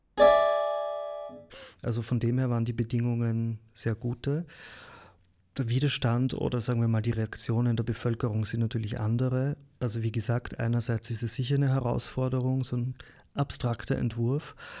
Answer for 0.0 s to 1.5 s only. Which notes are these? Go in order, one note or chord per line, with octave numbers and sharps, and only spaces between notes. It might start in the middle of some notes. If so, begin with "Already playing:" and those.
G#4 D5 E5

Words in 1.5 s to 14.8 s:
Also von dem her waren die Bedingungen sehr gute. Der Widerstand oder sagen wir mal die Reaktionen der Bevölkerung sind natürlich andere. Also wie gesagt, einerseits ist es sicher eine Herausforderung, so ein abstrakter Entwurf.